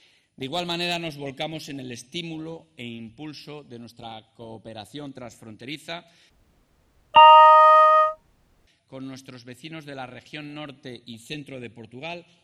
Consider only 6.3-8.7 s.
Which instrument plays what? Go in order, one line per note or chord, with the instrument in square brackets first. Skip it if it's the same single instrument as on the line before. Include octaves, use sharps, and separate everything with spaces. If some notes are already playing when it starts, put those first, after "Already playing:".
[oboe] D#5 [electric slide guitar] A#5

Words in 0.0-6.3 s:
De igual manera, nos volcamos en el estímulo e impulso de nuestra cooperación transfronteriza